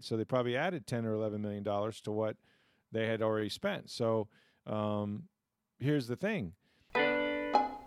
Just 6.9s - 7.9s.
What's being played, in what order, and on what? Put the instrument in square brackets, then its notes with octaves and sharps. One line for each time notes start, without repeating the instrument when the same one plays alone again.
[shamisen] B3 [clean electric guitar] D4 A4 B4
[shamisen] C4 G#5